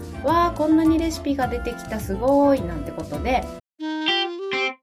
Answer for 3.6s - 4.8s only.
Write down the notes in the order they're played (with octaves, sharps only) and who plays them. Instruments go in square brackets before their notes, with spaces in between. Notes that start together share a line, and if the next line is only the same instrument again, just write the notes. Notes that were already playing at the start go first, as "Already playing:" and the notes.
[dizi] D#4
[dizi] F4 [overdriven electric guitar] G4
[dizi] G4
[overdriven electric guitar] C4